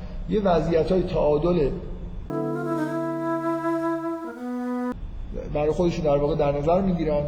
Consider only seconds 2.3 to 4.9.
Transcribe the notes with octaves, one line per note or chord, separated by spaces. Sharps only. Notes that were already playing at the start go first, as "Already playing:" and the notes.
Already playing: D3 F#3 B3 E4
F4
E4
D#4
E4
A#3
B3